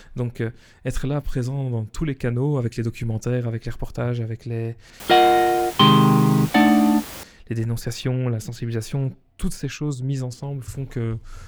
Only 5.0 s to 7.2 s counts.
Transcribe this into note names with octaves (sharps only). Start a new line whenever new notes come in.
F4 A#4 D#5 F#5
C3 D#3 G#3 G4 C6
A3 D4 D#4 D5 F#5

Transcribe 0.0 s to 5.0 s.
Donc, euh, être là, présent dans tous les canaux, avec les documentaires, avec les reportages, avec les,